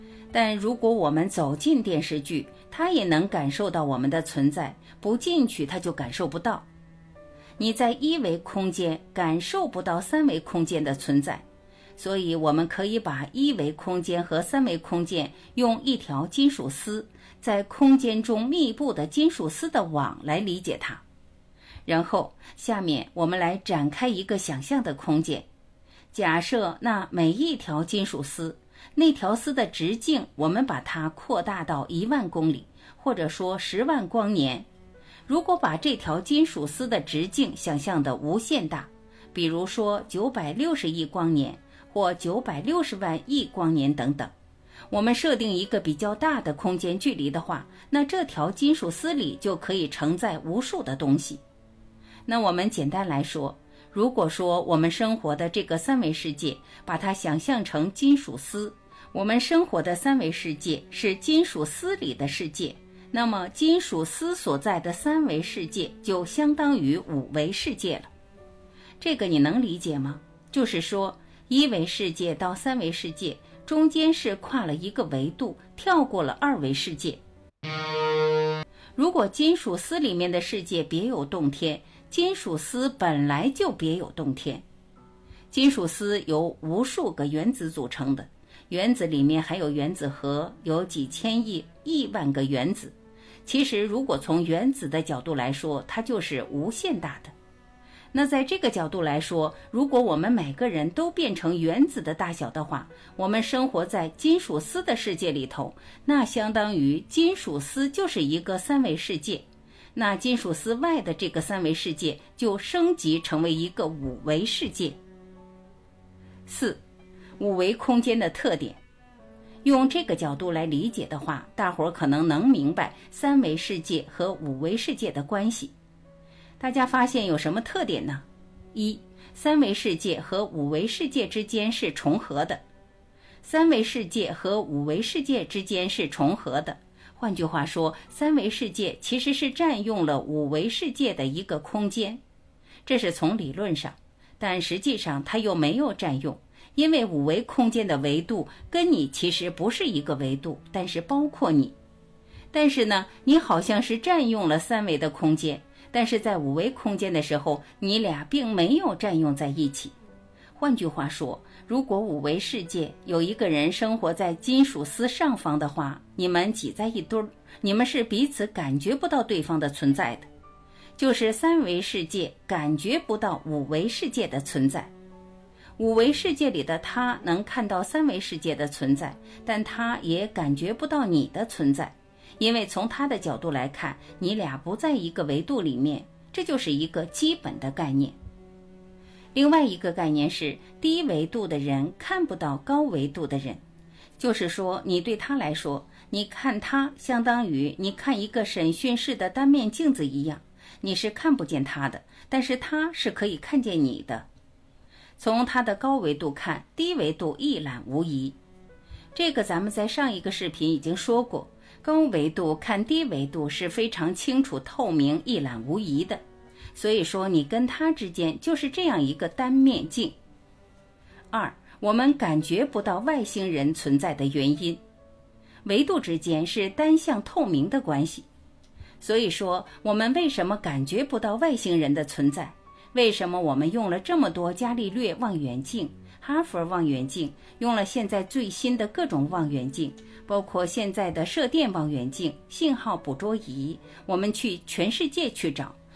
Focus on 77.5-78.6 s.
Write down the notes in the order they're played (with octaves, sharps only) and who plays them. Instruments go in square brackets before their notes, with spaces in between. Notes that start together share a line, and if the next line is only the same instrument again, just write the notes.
[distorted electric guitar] D#3
[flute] A#4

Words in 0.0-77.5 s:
但如果我们走进电视剧，他也能感受到我们的存在；不进去，他就感受不到。你在一维空间感受不到三维空间的存在，所以我们可以把一维空间和三维空间用一条金属丝在空间中密布的金属丝的网来理解它。然后，下面我们来展开一个想象的空间。假设那每一条金属丝，那条丝的直径，我们把它扩大到一万公里，或者说十万光年。如果把这条金属丝的直径想象的无限大，比如说九百六十亿光年或九百六十万亿光年等等，我们设定一个比较大的空间距离的话，那这条金属丝里就可以承载无数的东西。那我们简单来说，如果说我们生活的这个三维世界，把它想象成金属丝，我们生活的三维世界是金属丝里的世界，那么金属丝所在的三维世界就相当于五维世界了。这个你能理解吗？就是说，一维世界到三维世界中间是跨了一个维度，跳过了二维世界。